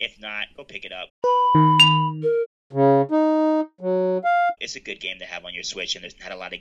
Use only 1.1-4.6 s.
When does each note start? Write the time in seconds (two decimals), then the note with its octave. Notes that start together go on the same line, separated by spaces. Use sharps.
1.24 B4 B5
1.55 D#3
1.80 F7
2.23 A#4
2.73 C#3
3.11 D#4
3.81 F#3
4.24 F5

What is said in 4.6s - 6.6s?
It's a good game to have on your Switch, and there's not a lot of